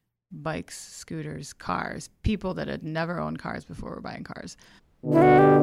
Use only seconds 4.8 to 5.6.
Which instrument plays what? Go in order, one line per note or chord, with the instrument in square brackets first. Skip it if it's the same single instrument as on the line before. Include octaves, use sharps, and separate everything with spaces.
[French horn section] B2 D3
[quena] E4
F#4
G4